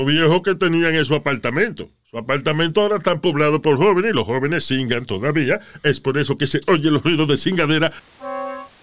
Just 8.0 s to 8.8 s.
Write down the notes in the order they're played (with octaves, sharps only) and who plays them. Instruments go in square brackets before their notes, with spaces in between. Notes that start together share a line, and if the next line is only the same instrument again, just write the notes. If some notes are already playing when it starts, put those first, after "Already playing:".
[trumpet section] C4 C#5